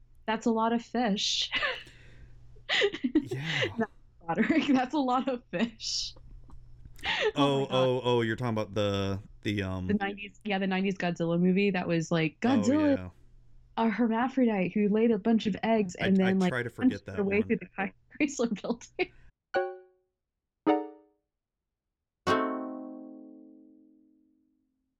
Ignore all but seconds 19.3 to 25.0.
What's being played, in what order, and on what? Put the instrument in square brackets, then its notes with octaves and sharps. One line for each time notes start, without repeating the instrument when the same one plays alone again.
[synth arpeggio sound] F#4 C#5 G5 F#6
D#4 G#4 A4 D5 F#5 A#5
[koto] A3 C4 D#4 F#4